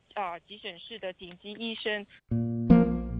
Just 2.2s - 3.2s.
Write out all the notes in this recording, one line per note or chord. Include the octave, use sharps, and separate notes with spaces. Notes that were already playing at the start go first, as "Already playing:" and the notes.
A#2
A#1 F3 A#3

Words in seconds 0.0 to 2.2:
啊急诊室的顶级医生，